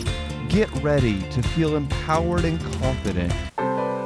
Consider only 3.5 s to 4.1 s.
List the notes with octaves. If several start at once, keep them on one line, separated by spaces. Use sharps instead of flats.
C3 G3 C4 A4 C5
B4 D5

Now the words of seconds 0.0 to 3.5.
Get ready to feel empowered and confident